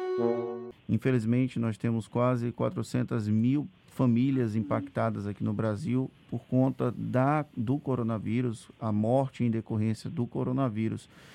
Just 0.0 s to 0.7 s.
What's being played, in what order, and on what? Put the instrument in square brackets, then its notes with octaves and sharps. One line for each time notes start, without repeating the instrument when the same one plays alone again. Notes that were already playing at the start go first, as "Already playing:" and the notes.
Already playing: [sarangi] F#4
[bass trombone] A#2